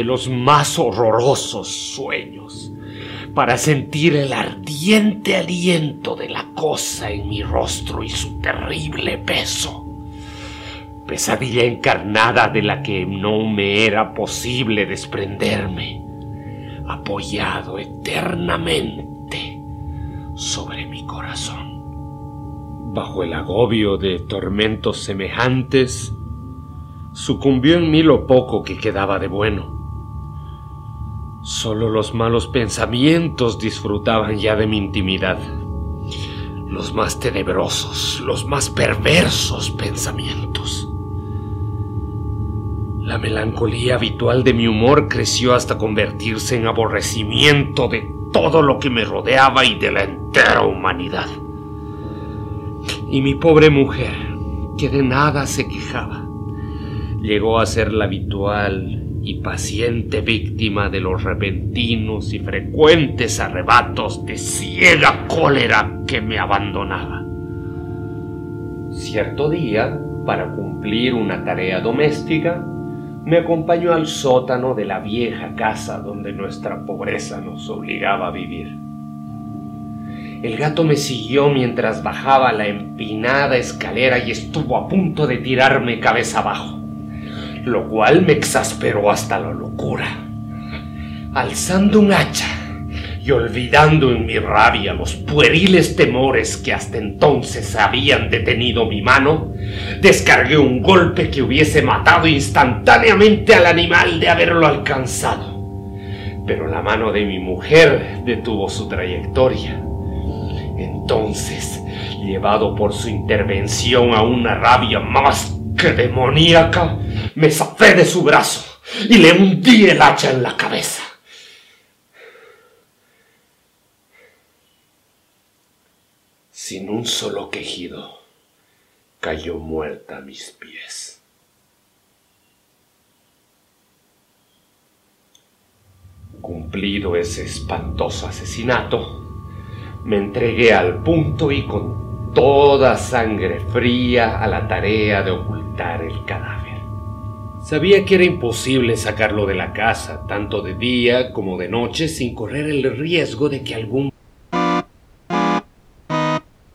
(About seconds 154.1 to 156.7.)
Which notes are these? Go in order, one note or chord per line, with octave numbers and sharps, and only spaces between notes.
F3 B3 D4
F3 G#3 B3 D4
D#3 B3 D#4